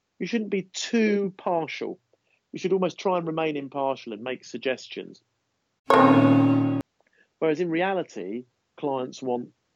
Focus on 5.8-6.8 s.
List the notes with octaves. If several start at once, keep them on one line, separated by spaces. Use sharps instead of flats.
A#2 D#3 C4 C#4 C#5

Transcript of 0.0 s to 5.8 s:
you shouldn't be too partial. You should almost try and remain impartial and make suggestions.